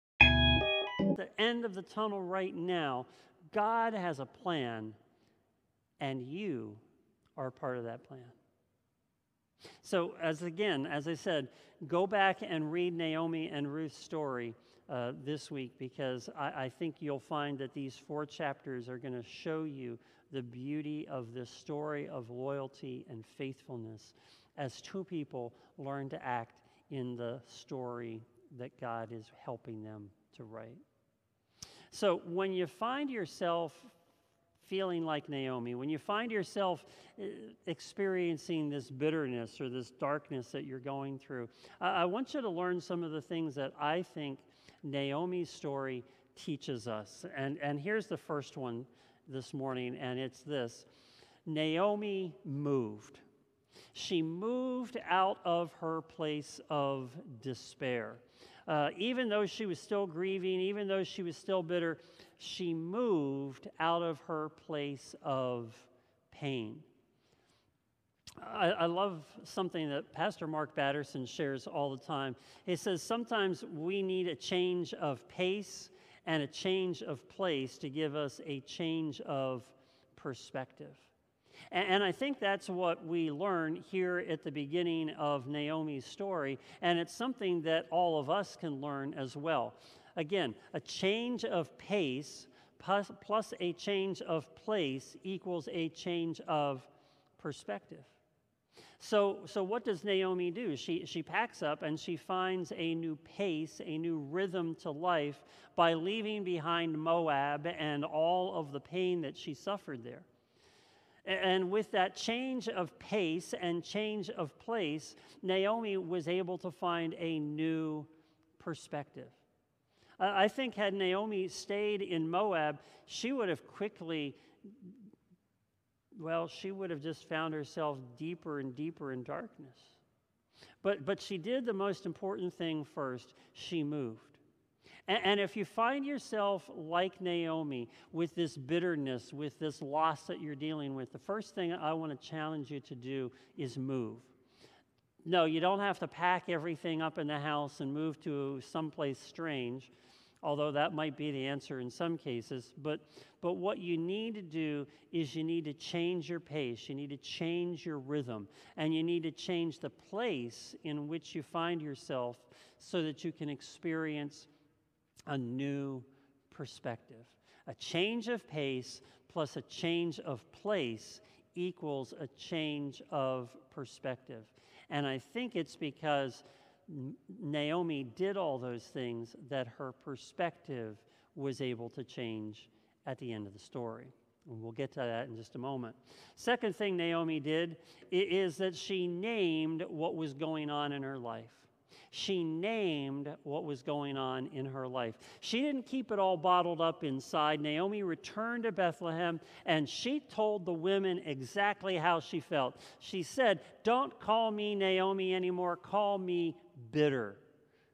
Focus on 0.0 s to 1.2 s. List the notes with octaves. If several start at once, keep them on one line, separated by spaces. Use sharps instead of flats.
D2 B2 E4 G#5
G4 D#5
B5
E3 G3 C#4